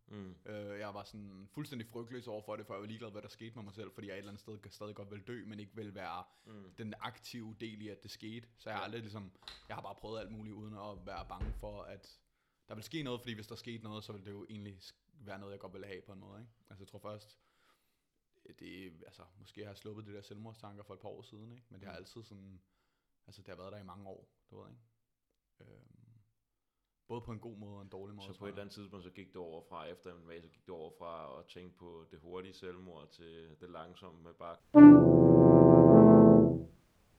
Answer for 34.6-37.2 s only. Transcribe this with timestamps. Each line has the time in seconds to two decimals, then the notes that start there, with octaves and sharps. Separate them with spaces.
34.75 E2 C3 F3 D4
35.91 A3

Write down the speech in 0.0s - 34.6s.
Mm. Øh, jeg var sådan fuldstændig frygtløs over for det, for jeg var ligeglad, hvad der skete med mig selv, fordi jeg et eller andet sted kan stadig godt vil dø, men ikke vil være Mm. den aktive del i, at det skete. Så jeg har aldrig ligesom, jeg har bare prøvet alt muligt, uden at være bange for, at der vil ske noget, fordi hvis der skete noget, så vil det jo egentlig være noget, jeg godt ville have på en måde. Ikke? Altså jeg tror først, det, altså, måske har jeg sluppet det der selvmordstanker for et par år siden, ikke? men det har Mm. altid sådan, altså det har været der i mange år, du ved, ikke? Øhm, både på en god måde og en dårlig måde. Så på et eller andet tidspunkt, så gik du over fra, efter MMA, så gik du over fra at tænke på det hurtige selvmord til det langsomme med bare at